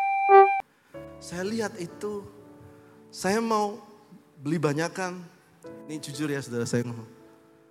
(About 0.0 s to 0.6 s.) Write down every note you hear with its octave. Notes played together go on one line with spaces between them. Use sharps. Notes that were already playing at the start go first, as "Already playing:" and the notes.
Already playing: G5
G4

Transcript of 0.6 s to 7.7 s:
Saya lihat itu, saya mau beli banyakan. Ini jujur ya saudara saya ngomong.